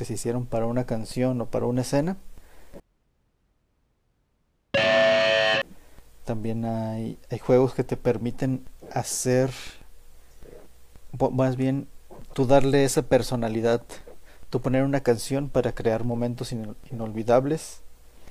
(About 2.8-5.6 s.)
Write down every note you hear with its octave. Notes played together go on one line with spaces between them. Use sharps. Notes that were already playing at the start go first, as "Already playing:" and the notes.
C#5 E5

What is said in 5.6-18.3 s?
también hay, hay juegos que te permiten hacer, más bien, tú darle esa personalidad, tú poner una canción para crear momentos inol- inolvidables.